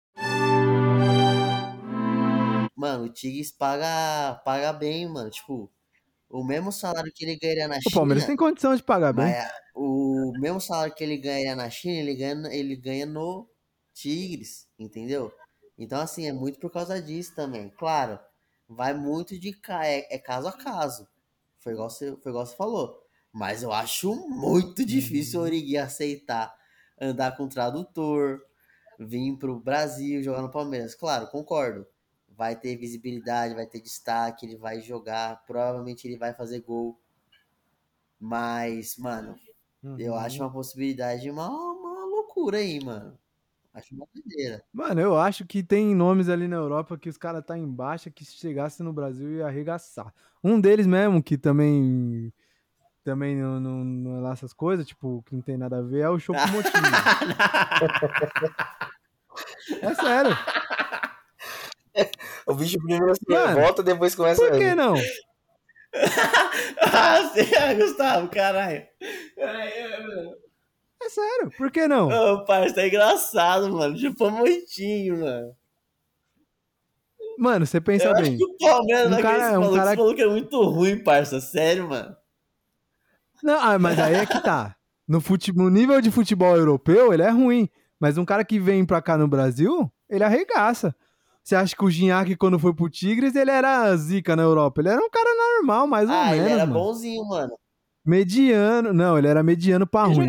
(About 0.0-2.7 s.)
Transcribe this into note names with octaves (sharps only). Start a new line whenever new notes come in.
B2 G3 D4 A5
G5
B2 A3 C4 E4